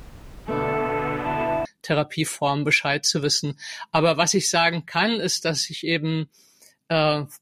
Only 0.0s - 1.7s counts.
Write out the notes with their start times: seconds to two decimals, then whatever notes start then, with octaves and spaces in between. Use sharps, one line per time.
0.48 B2 D3 A3 B3 A4 D5
1.25 E4 A5